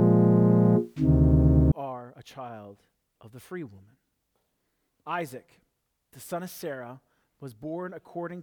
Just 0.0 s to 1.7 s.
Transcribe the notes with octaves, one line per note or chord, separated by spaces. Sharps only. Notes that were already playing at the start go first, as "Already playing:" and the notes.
Already playing: A#2 F3 G#3
D2 C3 D#3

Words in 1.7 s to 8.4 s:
are a child of the free woman. Isaac, the son of Sarah, was born according